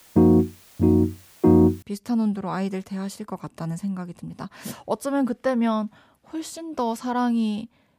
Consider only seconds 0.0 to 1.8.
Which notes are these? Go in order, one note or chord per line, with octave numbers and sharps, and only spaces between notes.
F#2 F3 A#3 D#4 F#4
F#2 F3 A#3 D#4 F#4
F#2 F3 A#3 D#4 F#4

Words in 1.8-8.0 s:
비슷한 온도로 아이들 대하실 것 같다는 생각이 듭니다. 어쩌면 그때면 훨씬 더 사랑이